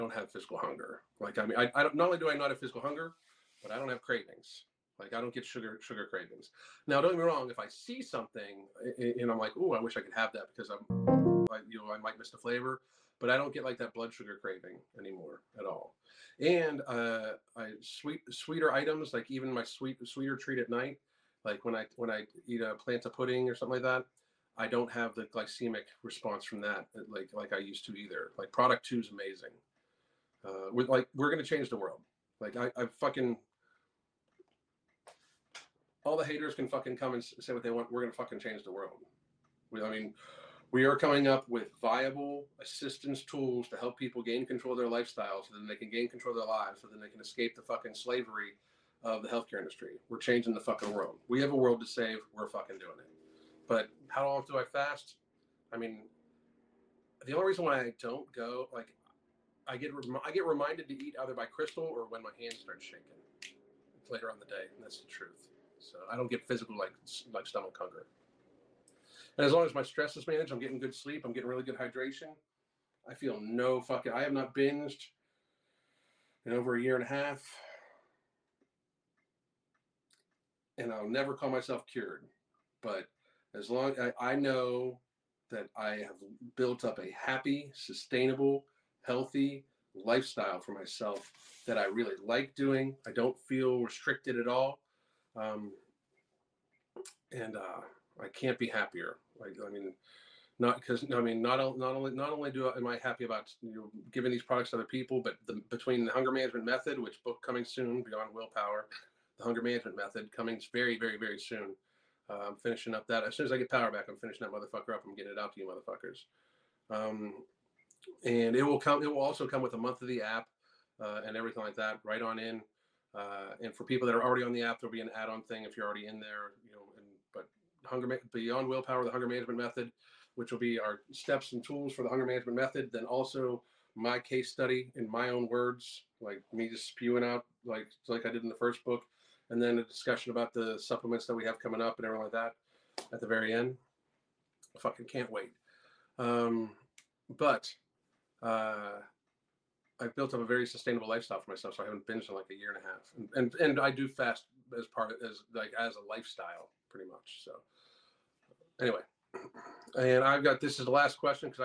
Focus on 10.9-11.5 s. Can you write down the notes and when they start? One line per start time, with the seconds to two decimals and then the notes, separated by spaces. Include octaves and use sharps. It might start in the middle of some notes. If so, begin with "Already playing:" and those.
Already playing: A#2 F#3
11.07 D#3 A#3 C4 C#4
11.25 F4